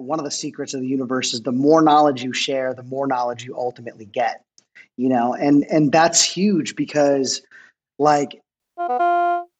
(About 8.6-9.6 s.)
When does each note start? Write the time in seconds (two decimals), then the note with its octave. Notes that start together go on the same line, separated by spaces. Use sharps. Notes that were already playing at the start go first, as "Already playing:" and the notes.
8.78 F4
8.89 B3
8.99 F4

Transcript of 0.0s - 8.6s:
one of the secrets of the universe is the more knowledge you share, the more knowledge you ultimately get you know? And and that's huge because like